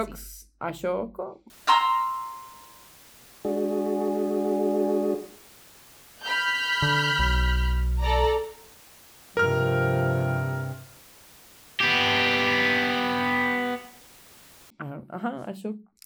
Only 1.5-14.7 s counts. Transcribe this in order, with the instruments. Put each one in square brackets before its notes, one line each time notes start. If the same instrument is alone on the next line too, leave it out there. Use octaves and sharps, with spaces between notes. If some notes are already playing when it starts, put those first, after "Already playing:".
[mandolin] A#5 C6 E6 F6
[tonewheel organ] G#3 D4 F#4 G#4
[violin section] B5 F6 G6
[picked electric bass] D3
B1
[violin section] A4 D5 A#5
[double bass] G2 C3 [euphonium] F3 [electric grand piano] A#4 F6
[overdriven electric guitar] B3 G4